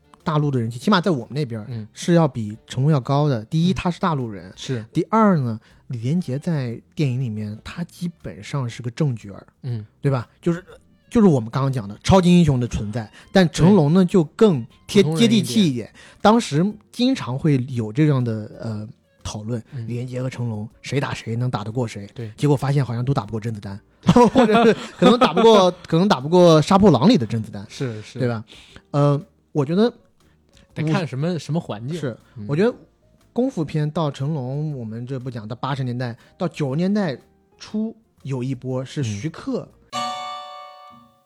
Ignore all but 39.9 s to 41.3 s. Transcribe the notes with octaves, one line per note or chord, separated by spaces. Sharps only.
C#5 D5 F#5 A5 A#5 C#6